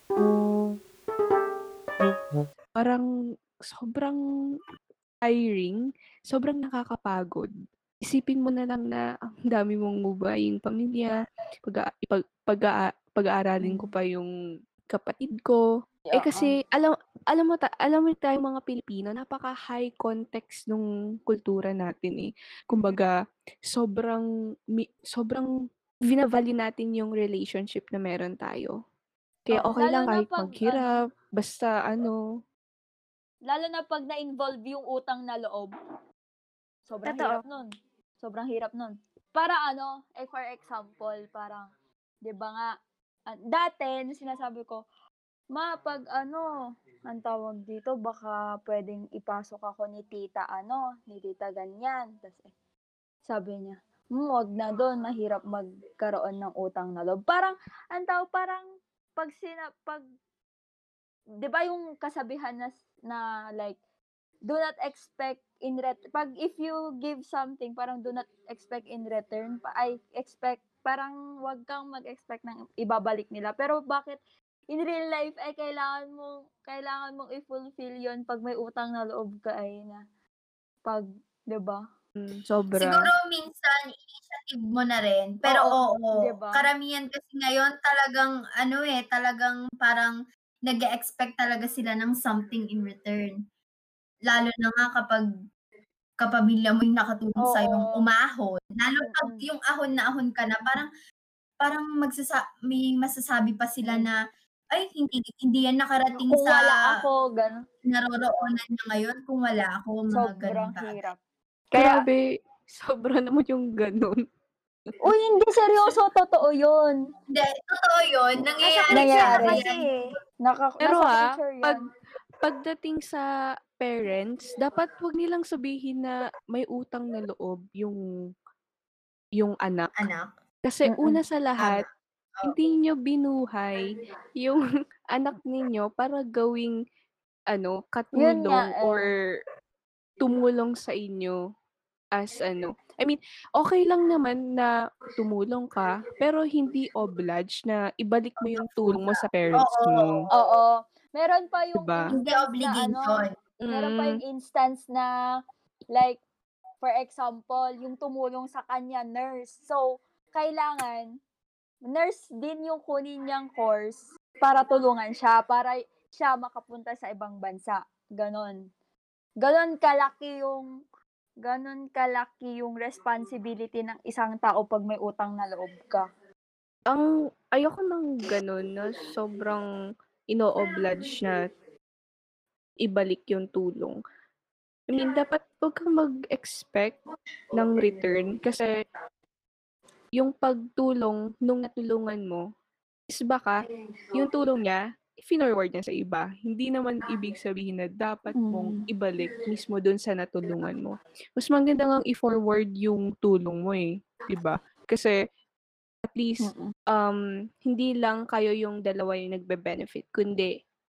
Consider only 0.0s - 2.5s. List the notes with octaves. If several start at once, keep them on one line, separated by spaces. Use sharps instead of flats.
G4
G#3 F#4 G#4
A4
G#4
G4 A4
D5
G3 C#5 D#5
D3